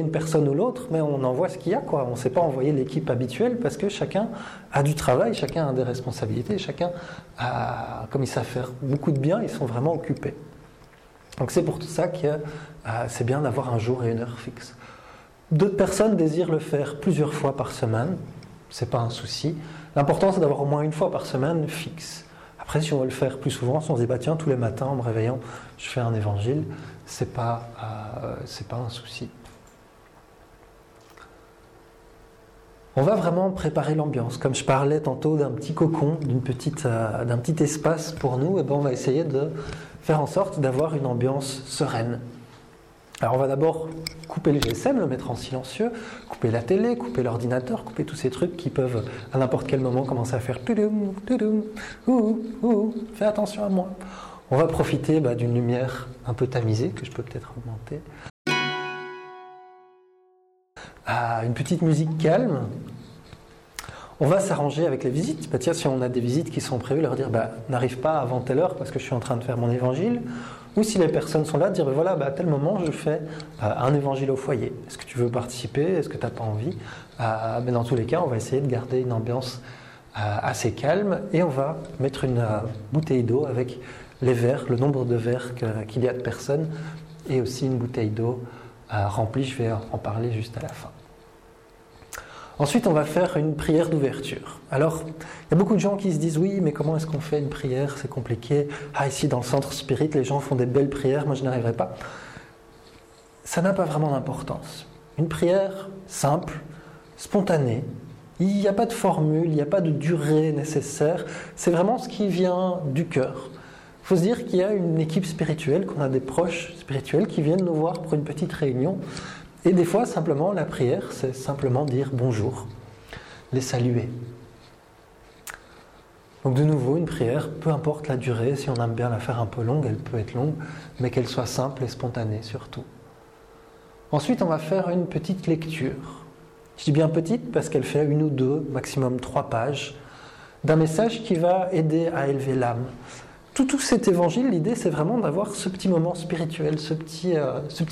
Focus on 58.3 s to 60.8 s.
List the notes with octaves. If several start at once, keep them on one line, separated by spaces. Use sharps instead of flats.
F#4 G#5 B5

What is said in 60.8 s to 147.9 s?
à une petite musique calme. On va s'arranger avec les visites. Bah, tiens, si on a des visites qui sont prévues, leur dire bah, n'arrive pas avant telle heure parce que je suis en train de faire mon évangile. Ou si les personnes sont là, dire ben voilà, ben à tel moment je fais euh, un évangile au foyer. Est-ce que tu veux participer? Est-ce que tu n'as pas envie? Euh, Mais dans tous les cas, on va essayer de garder une ambiance euh, assez calme et on va mettre une bouteille d'eau avec les verres, le nombre de verres qu'il y a de personnes et aussi une bouteille d'eau remplie. Je vais en parler juste à la fin. Ensuite, on va faire une prière d'ouverture. Alors, il y a beaucoup de gens qui se disent oui, mais comment est-ce qu'on fait une prière? C'est compliqué. Ah, ici dans le centre spirit, les gens font des belles prières, moi je n'arriverai pas. Ça n'a pas vraiment d'importance. Une prière simple, spontanée, il n'y a pas de formule, il n'y a pas de durée nécessaire, c'est vraiment ce qui vient du cœur. Il faut se dire qu'il y a une équipe spirituelle, qu'on a des proches spirituels qui viennent nous voir pour une petite réunion et des fois, simplement, la prière, c'est simplement dire bonjour, les saluer. Donc de nouveau, une prière, peu importe la durée, si on aime bien la faire un peu longue, elle peut être longue, mais qu'elle soit simple et spontanée surtout. Ensuite, on va faire une petite lecture. Je dis bien petite parce qu'elle fait une ou deux, maximum trois pages, d'un message qui va aider à élever l'âme, tout, cet évangile, l'idée, c'est vraiment d'avoir ce petit moment spirituel, ce petit, euh, ce